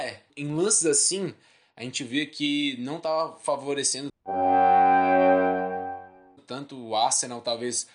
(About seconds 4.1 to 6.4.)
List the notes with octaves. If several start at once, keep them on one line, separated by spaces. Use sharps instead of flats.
F#2 G5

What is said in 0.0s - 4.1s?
é. Em lances assim, a gente vê que não estava favorecendo